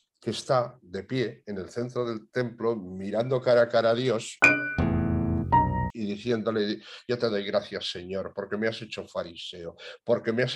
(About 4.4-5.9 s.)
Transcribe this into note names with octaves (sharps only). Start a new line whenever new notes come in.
F#6 D7
F1 E2 A2
B1 A#5